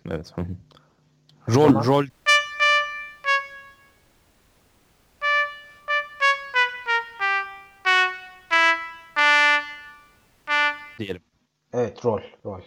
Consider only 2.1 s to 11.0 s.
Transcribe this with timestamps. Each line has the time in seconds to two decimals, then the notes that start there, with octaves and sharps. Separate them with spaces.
2.27 D5
2.60 D5
3.26 C#5
5.23 D5
5.89 D5
6.21 C#5
6.54 B4
6.88 A#4
7.20 G4
7.86 F#4
8.52 E4
9.17 D4
10.49 D4